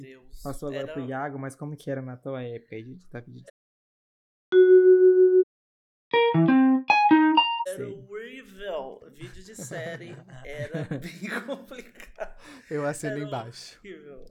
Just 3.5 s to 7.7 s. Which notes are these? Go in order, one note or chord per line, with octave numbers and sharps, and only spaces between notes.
F#4
A#4
E3
C4
G#5
D#4
A#5